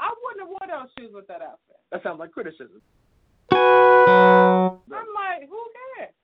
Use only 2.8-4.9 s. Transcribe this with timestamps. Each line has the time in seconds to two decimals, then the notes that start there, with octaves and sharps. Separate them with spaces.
3.52 F#4 B4 G#5
4.07 F#3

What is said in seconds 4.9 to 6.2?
doesn't I'm like, Who cares?